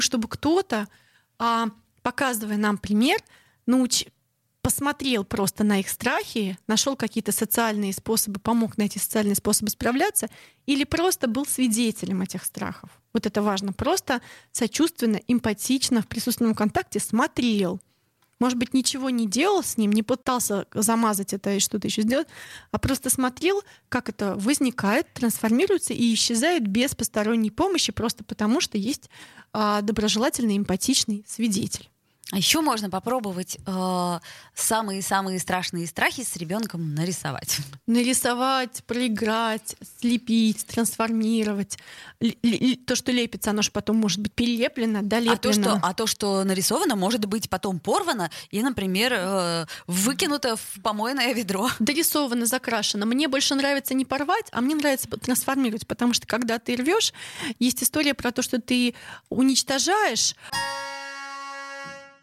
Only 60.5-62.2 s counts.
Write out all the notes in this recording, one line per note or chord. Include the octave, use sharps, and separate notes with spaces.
C#4 C#5 G#5 A#5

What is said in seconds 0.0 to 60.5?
чтобы кто-то, а, показывая нам пример, науч... посмотрел просто на их страхи, нашел какие-то социальные способы, помог на эти социальные способы справляться, или просто был свидетелем этих страхов. Вот это важно. Просто сочувственно, эмпатично, в присутственном контакте смотрел может быть, ничего не делал с ним, не пытался замазать это и что-то еще сделать, а просто смотрел, как это возникает, трансформируется и исчезает без посторонней помощи, просто потому что есть а, доброжелательный, эмпатичный свидетель. А еще можно попробовать э, самые-самые страшные страхи с ребенком нарисовать. Нарисовать, проиграть, слепить, трансформировать. Л- л- то, что лепится, оно же потом может быть перелеплено, долеплено. А то, что, а то, что нарисовано, может быть потом порвано и, например, э, выкинуто в помойное ведро. дорисовано, закрашено. Мне больше нравится не порвать, а мне нравится трансформировать, потому что когда ты рвешь, есть история про то, что ты уничтожаешь,